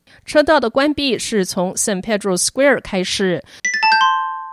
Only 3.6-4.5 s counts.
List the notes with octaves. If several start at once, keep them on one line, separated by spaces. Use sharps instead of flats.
B6
A6
A5
G6
C6